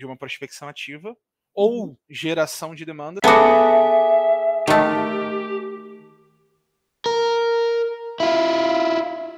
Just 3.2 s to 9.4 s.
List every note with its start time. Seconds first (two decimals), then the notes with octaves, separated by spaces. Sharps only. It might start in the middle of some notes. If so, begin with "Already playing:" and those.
3.24 B3 F#4 G#4 A4 E5 D6
4.67 D#3 A3 G4
7.06 A#4
8.20 E4 F4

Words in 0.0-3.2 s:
uma prospecção ativa, ou uhum. geração de demanda,